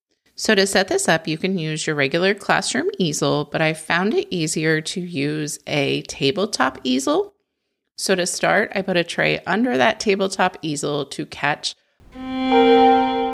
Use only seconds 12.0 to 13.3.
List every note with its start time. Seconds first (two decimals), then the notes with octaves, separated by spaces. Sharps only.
12.17 C4
12.52 A#4 G5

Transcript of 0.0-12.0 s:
So, to set this up, you can use your regular classroom easel, but I found it easier to use a tabletop easel. So, to start, I put a tray under that tabletop easel to catch